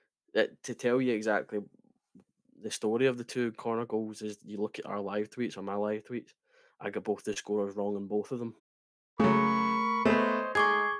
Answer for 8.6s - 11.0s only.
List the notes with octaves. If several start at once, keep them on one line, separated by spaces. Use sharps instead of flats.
C#3 F#3 A3 A#4 B5 C#6
A3 B3 C5 C#5 D#5 G#5 C6
G#3 A3 D#4 G#4 C#6 D6 G#6 C7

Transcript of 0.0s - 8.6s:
that, to tell you exactly the story of the two corner goals is you look at our live tweets or my live tweets. I got both the scorers wrong on both of them.